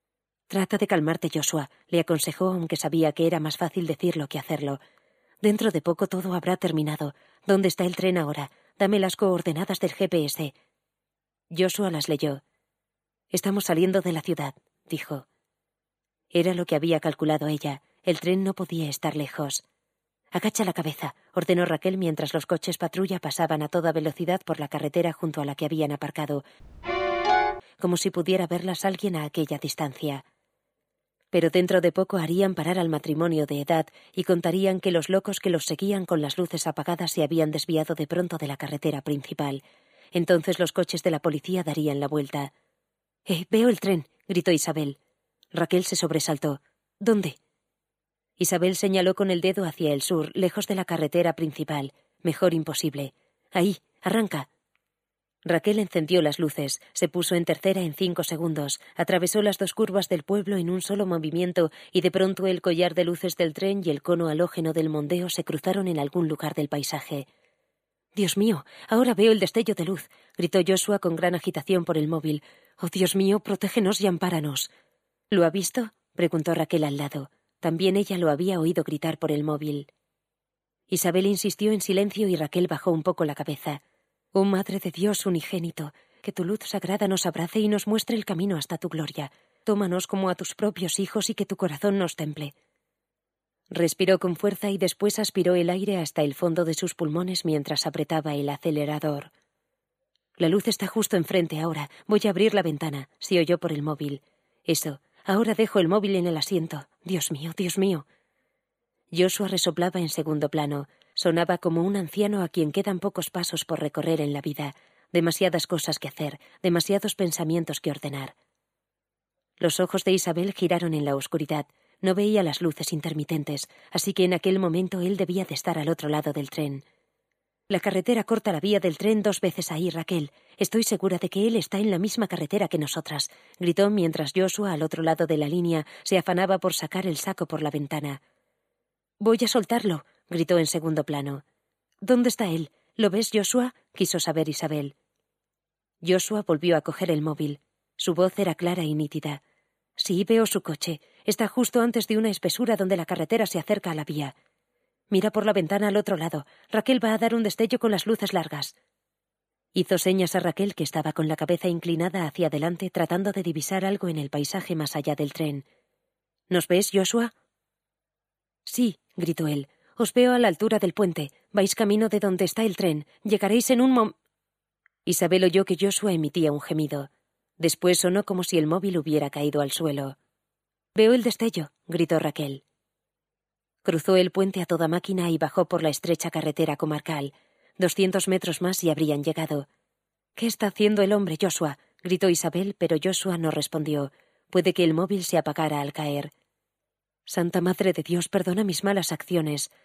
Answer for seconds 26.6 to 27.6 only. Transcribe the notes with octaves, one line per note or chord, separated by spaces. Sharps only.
F4 F#4 D5
G#4 F#5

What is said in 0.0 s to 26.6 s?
Trata de calmarte, Joshua, le aconsejó, aunque sabía que era más fácil decirlo que hacerlo. Dentro de poco todo habrá terminado. ¿Dónde está el tren ahora? Dame las coordenadas del GPS. Joshua las leyó. Estamos saliendo de la ciudad, dijo. Era lo que había calculado ella. El tren no podía estar lejos. Agacha la cabeza, ordenó Raquel mientras los coches patrulla pasaban a toda velocidad por la carretera junto a la que habían aparcado,